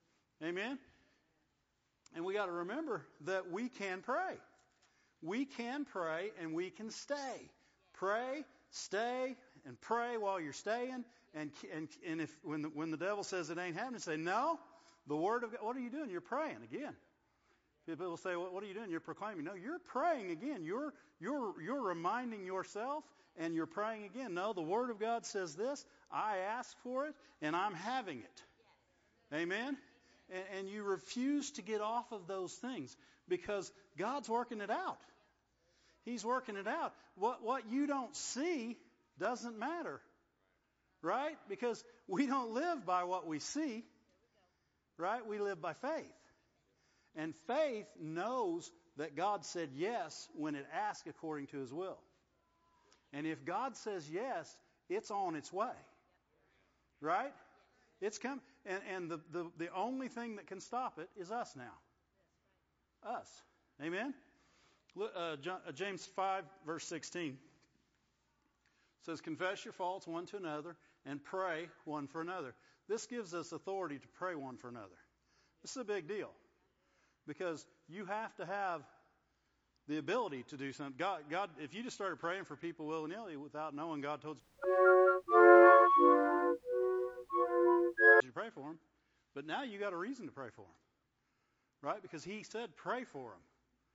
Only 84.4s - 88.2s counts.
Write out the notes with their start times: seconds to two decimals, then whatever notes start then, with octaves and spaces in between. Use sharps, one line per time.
84.60 C#5 F6
84.64 F#4
84.84 F6
85.06 F6
85.28 F4 A4 C#5 D6
85.62 C#6
85.97 D4 F4 B4
86.63 F#4 B4
87.31 F4 B4 C#6
87.66 B5
87.98 F4 A4 C#5 G#6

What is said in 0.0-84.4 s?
Amen? And we got to remember that we can pray. We can pray and we can stay. Pray, stay, and pray while you're staying. And, and, and if, when the, when the devil says it ain't happening, say, no, the word of God, what are you doing? You're praying again. People will say, well, what are you doing? You're proclaiming. No, you're praying again. You're, you're, you're reminding yourself and you're praying again. No, the Word of God says this. I ask for it and I'm having it. Amen? and, and you refuse to get off of those things because God's working it out. He's working it out. What, what you don't see doesn't matter. Right? Because we don't live by what we see. Right? We live by faith. And faith knows that God said yes when it asked according to his will. And if God says yes, it's on its way. Right? It's come, and, and the, the, the only thing that can stop it is us now. Us. Amen? Uh, uh, James 5, verse 16 says, Confess your faults one to another and pray one for another. This gives us authority to pray one for another. This is a big deal because you have to have the ability to do something. God, God, if you just started praying for people willy nilly without knowing God told